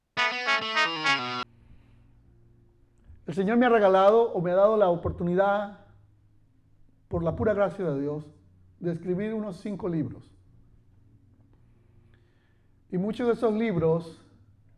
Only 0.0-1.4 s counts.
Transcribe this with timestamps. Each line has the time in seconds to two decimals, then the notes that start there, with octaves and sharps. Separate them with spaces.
0.17 A3 B3
0.32 B3
0.47 A3 C#4
0.62 A3
0.76 D#4
0.85 E3
0.96 D#3
1.05 C#3 C#4
1.19 B2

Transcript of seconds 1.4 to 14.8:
El Señor me ha regalado o me ha dado la oportunidad, por la pura gracia de Dios, de escribir unos cinco libros. Y muchos de esos libros,